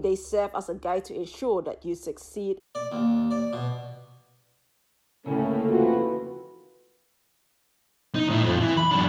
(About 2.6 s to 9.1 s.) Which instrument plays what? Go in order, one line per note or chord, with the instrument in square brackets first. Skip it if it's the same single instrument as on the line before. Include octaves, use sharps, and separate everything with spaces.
[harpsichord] D5
D#2
D5
B2
[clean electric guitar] D2 C#3 [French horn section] A2 C#4 [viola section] A3 A#3 [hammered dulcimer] A4
[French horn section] F2 F4 F#4 [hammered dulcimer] E3
[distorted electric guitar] D#4
A2
F2 F3
E3
B5
F#2 D4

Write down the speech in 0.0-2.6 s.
they serve as a guide to ensure that you succeed